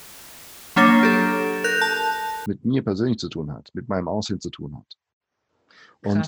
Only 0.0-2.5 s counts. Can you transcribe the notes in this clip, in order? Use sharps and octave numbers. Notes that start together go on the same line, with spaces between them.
F#3 A#3 D4 C#5 A#6
G4 A4
A#4 F#6 G6
A5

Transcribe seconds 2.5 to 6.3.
mit mir persönlich zu tun hat, mit meinem Aussehen zu tun hat. Und Krass.